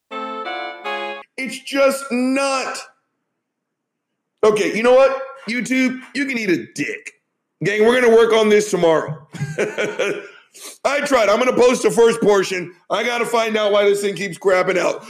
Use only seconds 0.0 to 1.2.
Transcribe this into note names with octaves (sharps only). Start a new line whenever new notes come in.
A3 C4 A4
E4 F4 D5 F#5
G#3 F4 G#4 C#5 G#5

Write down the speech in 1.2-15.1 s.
It's just not. Okay, you know what? YouTube, you can eat a dick. Gang, we're gonna work on this tomorrow. I tried. I'm gonna post the first portion. I gotta find out why this thing keeps crapping out.